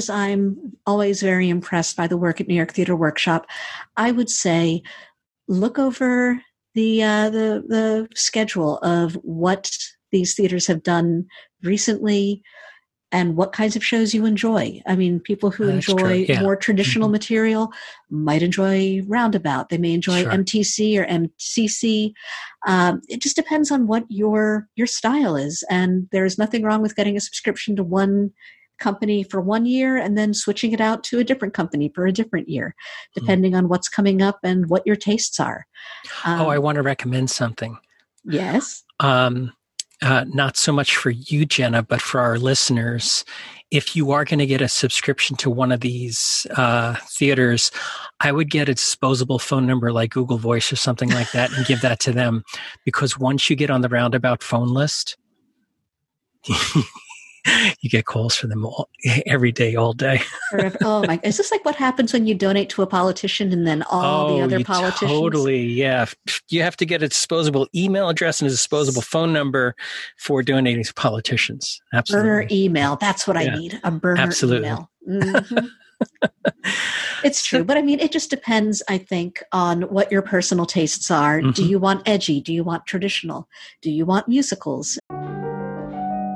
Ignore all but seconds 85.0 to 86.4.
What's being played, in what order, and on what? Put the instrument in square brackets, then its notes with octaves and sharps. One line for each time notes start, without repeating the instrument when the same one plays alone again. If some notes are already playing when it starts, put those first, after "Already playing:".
[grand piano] D3 F#4
G3 G4
G3 A#4
C4 C5
D4 D5
G3 F#5
G3 D#5